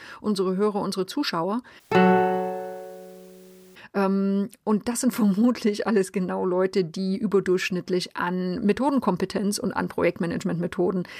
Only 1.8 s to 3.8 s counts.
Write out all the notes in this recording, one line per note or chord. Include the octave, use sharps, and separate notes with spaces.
F#3 A4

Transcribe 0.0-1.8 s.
unsere Hörer, unsere Zuschauer.